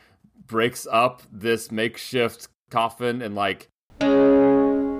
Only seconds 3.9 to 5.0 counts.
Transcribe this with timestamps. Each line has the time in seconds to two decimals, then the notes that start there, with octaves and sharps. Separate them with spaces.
4.01 G#3 C#4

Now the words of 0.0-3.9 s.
breaks up this makeshift coffin and like